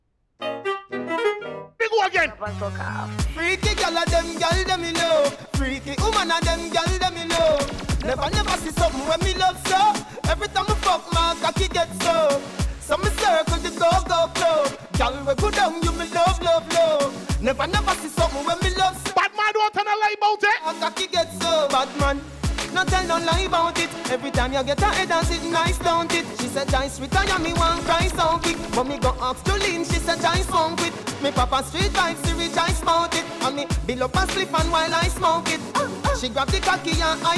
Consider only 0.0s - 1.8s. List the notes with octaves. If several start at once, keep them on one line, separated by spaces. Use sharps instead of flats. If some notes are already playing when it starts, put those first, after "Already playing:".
A#2 A#3 C#4 D#5
G4
E2 B2 G#3 B3 G4
E4
A#4
G#4
G2 D#3 G3 B3 A#4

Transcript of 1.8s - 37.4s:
me go again. Freaky gal of them gal them me know. Freaky woman of them gal them me know. Never never see something when me love so. Every time I fuck my cocky get so. So me circle the go go club. Gal we go down you me love love love. Never never see something when me love. Bad man don't tell a lie about it. My cocky get so bad man. No tell no lie about it. Every time you get her head and sit nice, don't it? She said, Joyce, retire me one cry so quick. But me go ask to lean, she said, Joyce, smoke it. Me papa street vibes, rich, I smoke it. And me bill up a spliff and while I smoke it. Uh, uh. She grab the cocky and I